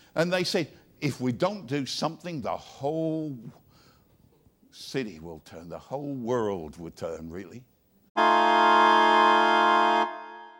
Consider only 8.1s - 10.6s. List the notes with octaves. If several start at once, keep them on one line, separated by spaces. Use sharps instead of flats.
A3 D#4 F4 F5 G#5 C6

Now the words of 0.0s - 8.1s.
And they said, if we don't do something, the whole city will turn, the whole world will turn, really.